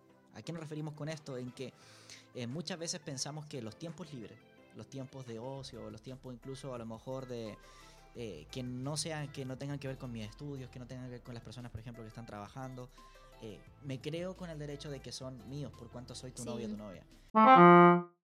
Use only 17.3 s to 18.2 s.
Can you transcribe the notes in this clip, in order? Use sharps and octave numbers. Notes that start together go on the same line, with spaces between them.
A3
C4
F3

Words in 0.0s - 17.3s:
¿A qué nos referimos con esto? En que eh, muchas veces pensamos que los tiempos libres, los tiempos de ocio, los tiempos incluso a lo mejor de eh, que no sean, que no tengan que ver con mis estudios, que no tengan que ver con las personas, por ejemplo, que están trabajando, eh, me creo con el derecho de que son míos por cuanto soy tu novio o tu novia.